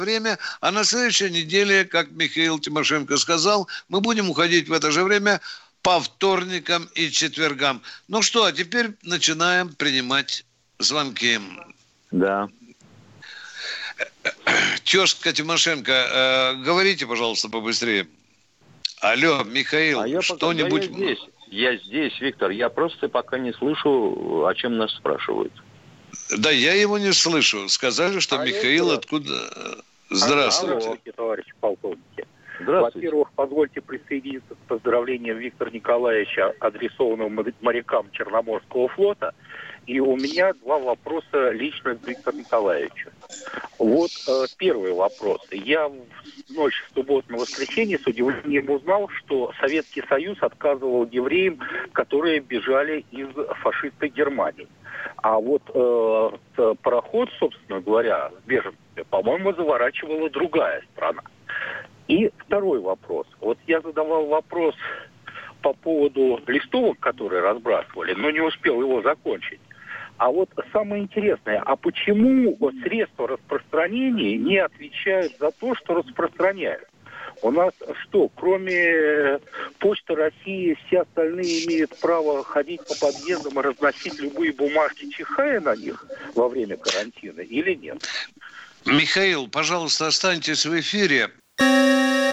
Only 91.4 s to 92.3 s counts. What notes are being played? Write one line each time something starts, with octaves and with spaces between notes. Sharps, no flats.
C4 C#5 A#6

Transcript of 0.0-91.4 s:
время, а на следующей неделе, как Михаил Тимошенко сказал, мы будем уходить в это же время по вторникам и четвергам. Ну что, а теперь начинаем принимать звонки. Да. Тезка Тимошенко, э, говорите, пожалуйста, побыстрее. Алло, Михаил, а что-нибудь... Я здесь, я здесь, Виктор. Я просто пока не слышу, о чем нас спрашивают. Да, я его не слышу. Сказали, что а Михаил откуда... Здравствуйте. Алло, товарищ полковники. Во-первых, позвольте присоединиться к поздравлениям Виктора Николаевича, адресованным морякам Черноморского флота. И у меня два вопроса лично к Виктору Николаевичу. Вот э, первый вопрос. Я в ночь с субботы на воскресенье с удивлением узнал, что Советский Союз отказывал евреям, которые бежали из фашистской Германии. А вот э, пароход, собственно говоря, с беженцами, по-моему, заворачивала другая страна. И второй вопрос. Вот я задавал вопрос по поводу листовок, которые разбрасывали, но не успел его закончить. А вот самое интересное, а почему средства распространения не отвечают за то, что распространяют? У нас что, кроме Почты России, все остальные имеют право ходить по подъездам и разносить любые бумажки, чихая на них во время карантина или нет? Михаил, пожалуйста, останьтесь в эфире.